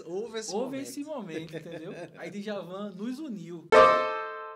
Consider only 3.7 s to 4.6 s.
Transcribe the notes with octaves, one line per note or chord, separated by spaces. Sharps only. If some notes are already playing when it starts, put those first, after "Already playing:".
A4 C5 D#5 D6